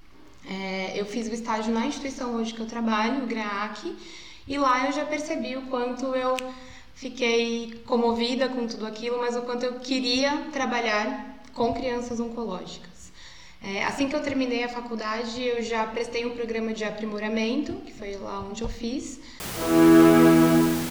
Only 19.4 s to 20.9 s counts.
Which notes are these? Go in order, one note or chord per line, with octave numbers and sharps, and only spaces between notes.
E3 B3 E4 G#4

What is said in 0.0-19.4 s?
É, eu fiz o estágio na instituição hoje que eu trabalho, o GRAAC, e lá eu já percebi o quanto eu fiquei comovida com tudo aquilo, mas o quanto eu queria trabalhar com crianças oncológicas. É, assim que eu terminei a faculdade, eu já prestei um programa de aprimoramento, que foi lá onde eu fiz.